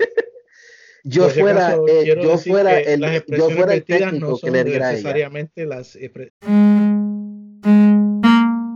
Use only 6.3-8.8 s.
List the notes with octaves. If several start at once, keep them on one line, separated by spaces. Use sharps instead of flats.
G#3
G#3
A#3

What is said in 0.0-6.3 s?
yo fuera, eh, yo fuera el, yo fuera el técnico no que le diera necesariamente las,